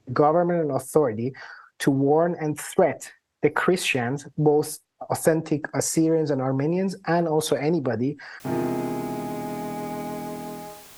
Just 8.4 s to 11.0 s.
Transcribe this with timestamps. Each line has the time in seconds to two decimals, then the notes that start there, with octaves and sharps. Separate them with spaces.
8.45 E1 C3 D#3 F3 G#3